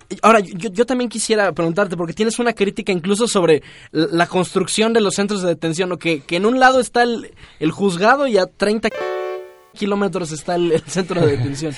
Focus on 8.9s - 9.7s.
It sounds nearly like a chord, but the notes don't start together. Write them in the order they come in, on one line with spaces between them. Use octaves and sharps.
C5 D5 A4 F#4